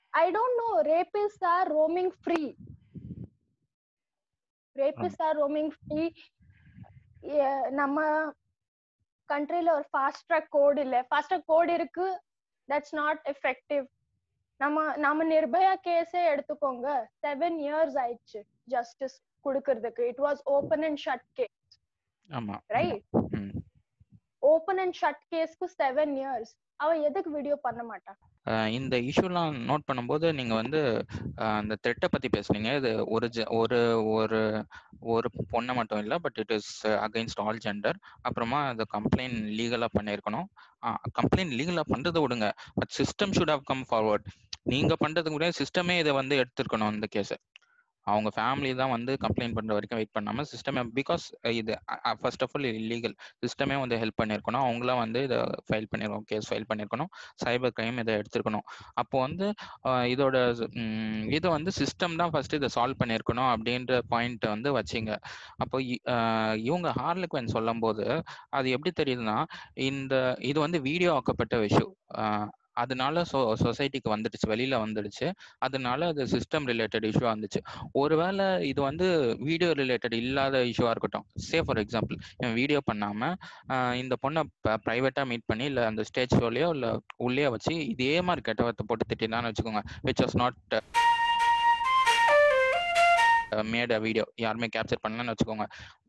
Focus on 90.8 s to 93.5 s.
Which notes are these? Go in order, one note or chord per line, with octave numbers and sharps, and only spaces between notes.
A#5
A#5
C6
A#5
D5
C5
F5
F5
A#5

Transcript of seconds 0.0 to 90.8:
I don't know rapist are roaming free rapist are roaming free நம்ம கண்ட்ரில ஒரு ஃபாஸ்ட் ட்ராக் கோட் இல்ல. ஃபாஸ்ட் ட்ராக் கோட் இருக்கு. தட்ஸ் நாட் எஃபெக்டிவ் நம்ம நம்ம நிர்பயா கேஸே எடுத்துக்கோங்க. செவன் இயர்ஸ் ஆயிடுச்சு ஜஸ்டிஸ் கொடுக்கறதுக்கு. It was open and shut case right ம். ஓப்பன் அண்ட் ஷட் கேஸ்க்கு செவன் இயர்ஸ் அவன் எதுக்கு வீடியோ பண்ண மாட்டான் இந்த இஷ்யூலாம் நோட் பண்ணும்போது நீங்க வந்து அந்த த்ரெட்டை பத்தி பேசுனீங்க. இது ஒரு ஒரு ஒரு ஒரு பொண்ணை மட்டும் இல்லை but it is against all gender அப்புறமா அந்த கம்ப்ளைண்ட் லீகலா பண்ணியிருக்கணும். கம்ப்ளைண்ட் லீகலா பண்றதை விடுங்க. But system should have come forward நீங்க பண்றதுக்கு முன்னாடி சிஸ்டமே இதை வந்து எடுத்திருக்கணும் இந்த கேஸை அவங்க ஃபேமிலி தான் வந்து கம்ப்ளைண்ட் பண்ற வரைக்கும் வெயிட் பண்ணாம சிஸ்டமே பிகாஸ் இது ஃபர்ஸ்ட் ஆஃப் ஆல் இல்லீகல் சிஸ்டமே வந்து ஹெல்ப் பண்ணியிருக்கணும் அவங்களாம் வந்து இதை ஃபைல் பண்ணிருக்கணும் கேஸ் ஃபைல் பண்ணியிருக்கணும் சைபர் கிரைம் இதை எடுத்திருக்கணும். அப்போ வந்து இதோட இதை இது வந்து சிஸ்டம் தான் ஃபர்ஸ்ட் இதை சால்வ் பண்ணியிருக்கணும் அப்படின்ற பாயிண்ட் வந்து வச்சிங்க. அப்போ இவங்க ஹார்லிக்வன் சொல்லும் போது அது எப்படி தெரியுதுன்னா இந்த இது வந்து வீடியோ ஆக்கப்பட்ட விஷயம் அதனால சொ சொசைட்டிக்கு வந்துடுச்சு வெளியில வந்துடுச்சு. அதனால அது சிஸ்டம் ரிலேட்டட் இஷ்யூ வந்துச்சு ஒருவேளை இது வந்து வீடியோ ரிலேட்டட் இல்லாத இஷ்யூவா இருக்கட்டும். சே ஃபார் எக்ஸாம்பிள் இவன் வீடியோ பண்ணாம இந்த பொண்ணை பிரைவேட்டா மீட் பண்ணி இல்ல அந்த ஸ்டேஜ் ஷோலயோ இல்ல உள்ளே வச்சு இதே மாதிரி கெட்டவத்தை போட்டு திட்டினான்னு வச்சுக்கோங்க. Which was not